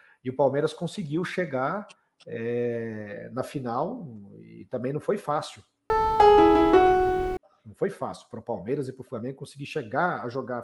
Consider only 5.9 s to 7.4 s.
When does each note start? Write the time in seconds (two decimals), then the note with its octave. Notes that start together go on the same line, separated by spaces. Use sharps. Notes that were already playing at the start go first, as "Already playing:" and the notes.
Already playing: A4
6.20 G#4
6.38 E4
6.55 E4
6.73 F#4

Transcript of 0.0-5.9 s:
E o Palmeiras conseguiu chegar é, na final e também não foi fácil.